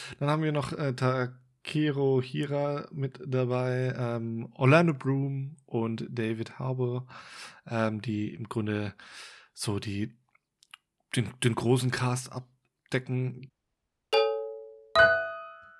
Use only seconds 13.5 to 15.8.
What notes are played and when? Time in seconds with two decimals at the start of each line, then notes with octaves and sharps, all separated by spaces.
14.13 A4 C#5 G#5
14.95 E5 D#6 F#6